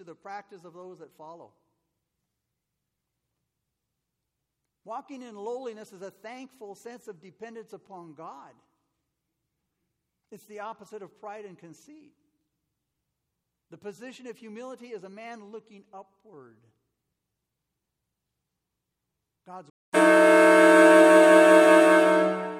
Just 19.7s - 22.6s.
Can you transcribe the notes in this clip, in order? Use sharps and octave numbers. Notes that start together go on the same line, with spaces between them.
F#3 D#4 E4 A4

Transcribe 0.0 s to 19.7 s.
the practice of those that follow. Walking in lowliness is a thankful sense of dependence upon God. It's the opposite of pride and conceit. The position of humility is a man looking upward. God's